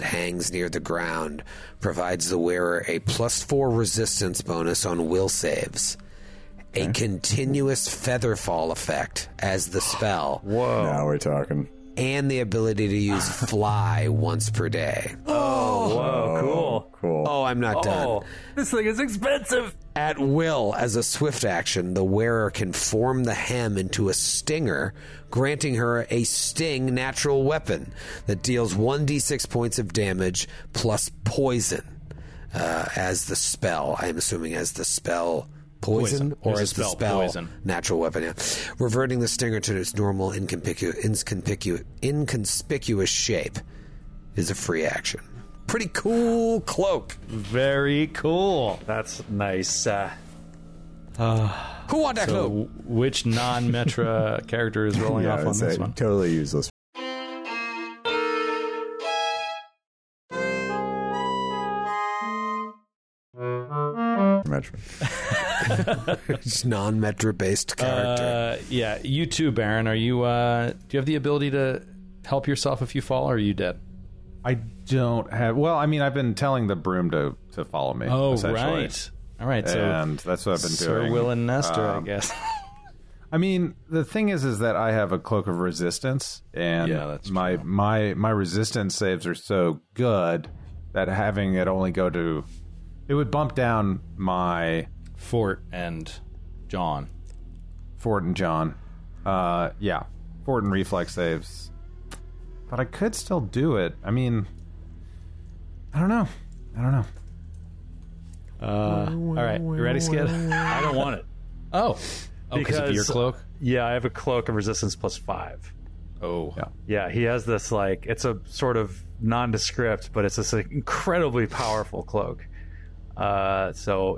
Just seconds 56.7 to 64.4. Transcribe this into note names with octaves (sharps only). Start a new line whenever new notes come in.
C4 E4
A#3
A#3 D#4 A4 A#4
E5 G#5
C2 F3 C5
G#4
B5
G#4
D#5 C6
A3
B2
D3
A#3
G3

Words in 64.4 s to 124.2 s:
for Metra. Just non-metra based character. Uh, yeah, you too, Baron. Are you? Uh, do you have the ability to help yourself if you fall, or are you dead? I don't have. Well, I mean, I've been telling the broom to to follow me. Oh, right. All right. So and that's what I've been Sir doing. Sir Will and Nestor, I Um, guess. I mean, the thing is, is that I have a cloak of resistance, and Yeah, that's my true. my my resistance saves are so good that having it only go to it would bump down my Fort and John. Fort and John. Uh, yeah, Fort and reflex saves, but I could still do it. I mean, I don't know. I don't know. Uh, all right, you ready, Skid? I don't want it. Oh, oh, because of your cloak. Yeah, I have a cloak of resistance plus five. Oh, Yeah. Yeah, he has this like it's a sort of nondescript, but it's this like, incredibly powerful cloak. Uh, so